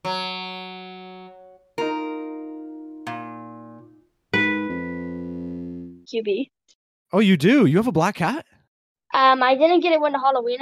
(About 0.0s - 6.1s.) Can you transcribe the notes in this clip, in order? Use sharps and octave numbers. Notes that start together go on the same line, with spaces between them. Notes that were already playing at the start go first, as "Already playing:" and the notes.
F#3
D#4 F4 A#4
A#2
G#2 B4
F2